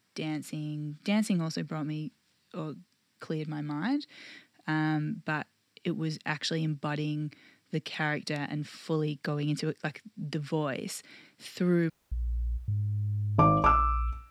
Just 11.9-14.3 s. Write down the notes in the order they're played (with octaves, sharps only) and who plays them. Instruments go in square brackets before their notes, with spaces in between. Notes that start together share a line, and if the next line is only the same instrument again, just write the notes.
[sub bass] A#1
G#2
[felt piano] G#1 D6
[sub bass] A#1 [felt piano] D6 E6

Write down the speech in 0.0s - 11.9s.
dancing. Dancing also brought me or cleared my mind, um, but it was actually embodying the character and fully going into it, like the voice through